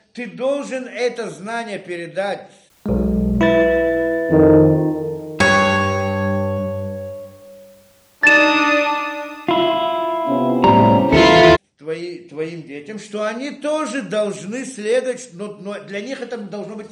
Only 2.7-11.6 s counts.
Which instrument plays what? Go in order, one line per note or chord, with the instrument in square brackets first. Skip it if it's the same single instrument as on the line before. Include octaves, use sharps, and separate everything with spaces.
[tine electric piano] B1 G#3
E4 B4 A6
[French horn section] F2 D#3
[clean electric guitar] G2 [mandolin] C#5
[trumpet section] D4 [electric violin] D#4 D#6 [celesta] A6 E7
[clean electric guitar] E4 F4
[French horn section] C3 B3 C#4
[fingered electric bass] A2 G3 [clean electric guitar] A#5
[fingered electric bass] D#2 E3 [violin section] E4 F4 [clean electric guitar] A4